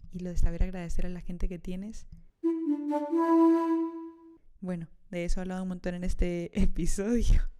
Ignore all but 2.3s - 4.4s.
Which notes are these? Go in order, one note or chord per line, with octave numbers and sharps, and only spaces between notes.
E4
D4
D4
E4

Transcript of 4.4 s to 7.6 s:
bueno, de eso he hablado un montón en este episodio.